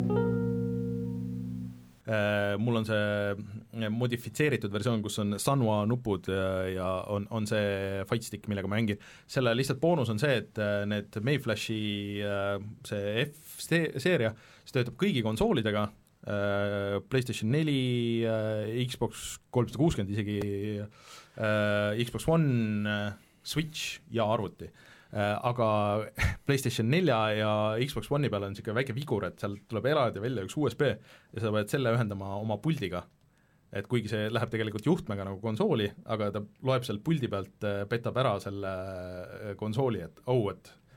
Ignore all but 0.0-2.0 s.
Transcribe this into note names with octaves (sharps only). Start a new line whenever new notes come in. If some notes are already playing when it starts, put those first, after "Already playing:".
Already playing: B1 A#2 F#3 B3
G#4
A#4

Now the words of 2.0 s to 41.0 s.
mul on see modifitseeritud versioon, kus on Sanwa nupud ja, ja on, on see fight stick, millega ma mängin. selle lihtsalt boonus on see, et äh, need Mayflashi äh, see F-seeria, see töötab kõigi konsoolidega, PlayStation neli, Xbox kolmsada kuuskümmend isegi, Xbox One, Switch ja arvuti Äh, aga PlayStation nelja ja Xbox One'i peal on niisugune väike vigur, et sealt tuleb eraldi välja üks USB ja sa pead selle ühendama oma puldiga. et kuigi see läheb tegelikult juhtmega nagu konsooli, aga ta loeb sealt puldi pealt, petab ära selle äh, konsooli, et oh, et